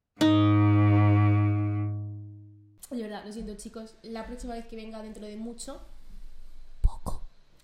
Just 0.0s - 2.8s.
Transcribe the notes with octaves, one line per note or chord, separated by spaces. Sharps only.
G#2 D#4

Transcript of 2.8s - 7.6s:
De verdad, lo siento chicos. La próxima vez que venga dentro de mucho. Poco.